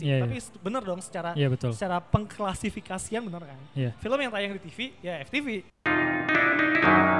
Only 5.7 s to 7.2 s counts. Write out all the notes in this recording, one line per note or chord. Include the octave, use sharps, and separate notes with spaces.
F2 C3 E3 G3 D#4 F4
D#4
D4 E4
D#4
E4
F#2 D#3 F#3 A#3 D4 D#4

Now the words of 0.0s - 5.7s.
iya, iya. Tapi bener dong secara Iya betul. secara pengklasifikasian bener kan? Iya. Film yang tayang di TV ya FTV